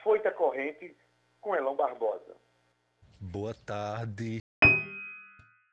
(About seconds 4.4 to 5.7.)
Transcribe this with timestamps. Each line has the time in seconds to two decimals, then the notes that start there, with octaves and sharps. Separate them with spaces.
4.62 D#7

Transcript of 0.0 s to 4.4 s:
Foita Corrente, com Elão Barbosa. Boa tarde,